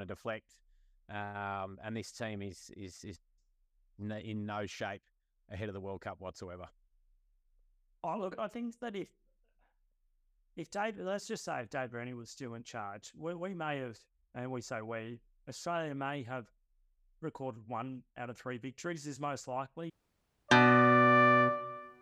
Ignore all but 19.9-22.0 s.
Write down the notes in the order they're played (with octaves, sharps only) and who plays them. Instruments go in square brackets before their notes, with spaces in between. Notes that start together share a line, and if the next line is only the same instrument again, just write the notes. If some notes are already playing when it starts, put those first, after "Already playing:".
[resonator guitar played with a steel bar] B2 [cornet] D5